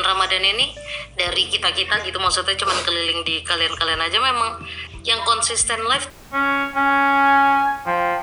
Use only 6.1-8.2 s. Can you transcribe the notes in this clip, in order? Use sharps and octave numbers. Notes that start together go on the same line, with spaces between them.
C#4
C#4 G#5
F3 G5